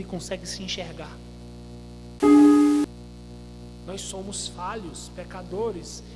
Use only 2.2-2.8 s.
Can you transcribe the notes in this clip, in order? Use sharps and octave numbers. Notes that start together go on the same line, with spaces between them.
D4 G#4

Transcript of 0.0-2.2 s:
e consegue se enxergar.